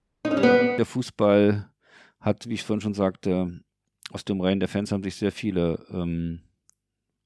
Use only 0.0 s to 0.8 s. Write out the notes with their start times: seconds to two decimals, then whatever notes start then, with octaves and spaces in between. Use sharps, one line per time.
0.25 D#4
0.31 C#4
0.37 G3
0.43 B3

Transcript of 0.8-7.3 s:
Der Fußball hat, wie ich vorhin schon sagte, aus dem Reihen der Fans haben sich sehr viele ähm,